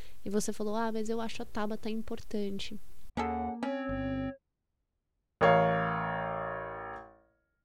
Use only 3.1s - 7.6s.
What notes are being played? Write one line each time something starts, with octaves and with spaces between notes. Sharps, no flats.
D#2 A#3 C#4 G#4 A4 F#5
C4 C#4 C#5
G1
A1 A#4 C#5 F5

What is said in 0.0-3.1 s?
E você falou, ah, mas eu acho a Tabata importante.